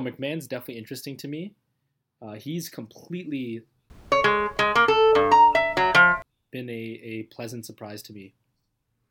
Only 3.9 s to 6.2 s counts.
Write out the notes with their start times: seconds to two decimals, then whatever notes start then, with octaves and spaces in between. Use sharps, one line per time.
4.12 C#5
4.24 G#3
4.59 G#3
4.75 A#3
4.88 A4
5.15 G2
5.31 A#5
5.55 E5
5.77 F#3
5.95 F3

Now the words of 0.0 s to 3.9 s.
McMann's definitely interesting to me. Uh, he's completely